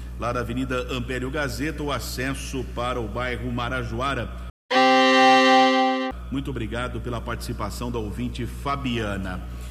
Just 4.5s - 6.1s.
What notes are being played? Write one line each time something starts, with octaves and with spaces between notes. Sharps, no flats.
C4 G4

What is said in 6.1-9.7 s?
Muito obrigado pela participação da ouvinte Fabiana.